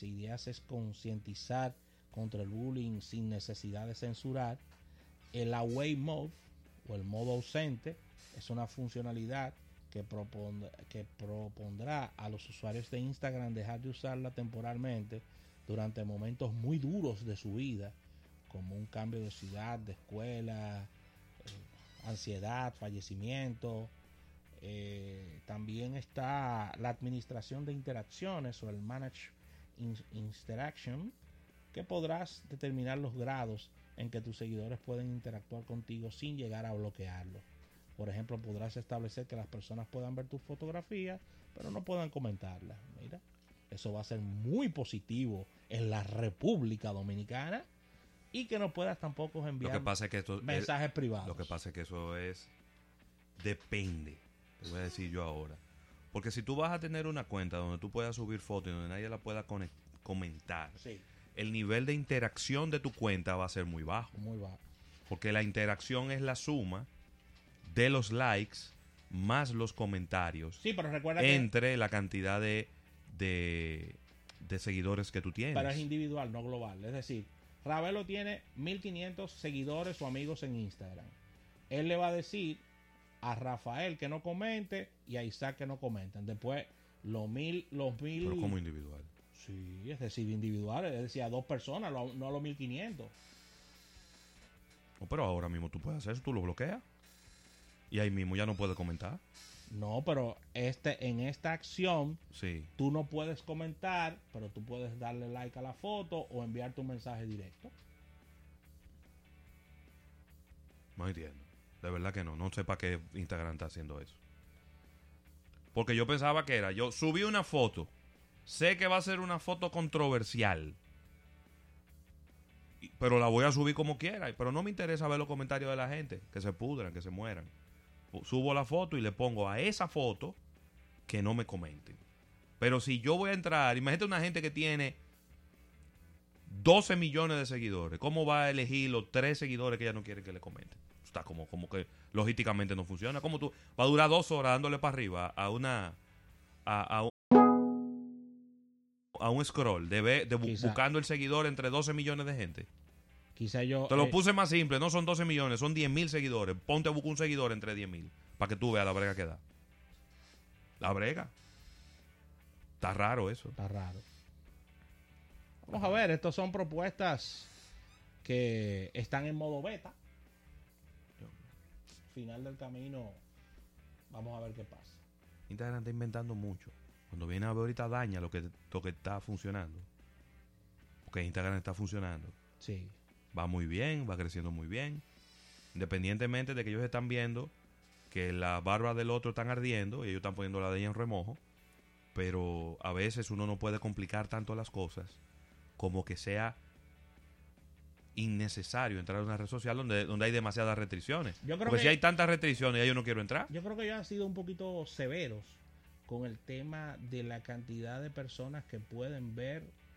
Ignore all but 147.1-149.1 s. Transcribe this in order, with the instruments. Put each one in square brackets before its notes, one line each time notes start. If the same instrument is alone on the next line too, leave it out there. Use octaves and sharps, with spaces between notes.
[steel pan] B3 G#4